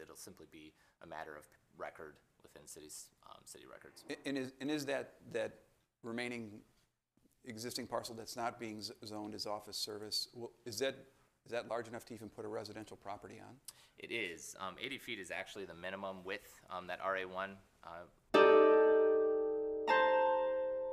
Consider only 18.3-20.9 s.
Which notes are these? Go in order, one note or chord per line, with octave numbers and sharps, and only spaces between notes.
D#4 G4 A4 D5
C5 A5 A#5